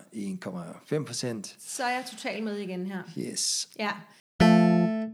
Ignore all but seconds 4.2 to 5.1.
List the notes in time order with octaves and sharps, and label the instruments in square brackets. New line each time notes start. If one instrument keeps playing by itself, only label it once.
[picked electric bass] F3 [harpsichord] A3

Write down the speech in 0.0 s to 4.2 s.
1,5 procent. så er jeg totalt med igen her. Yes. Ja.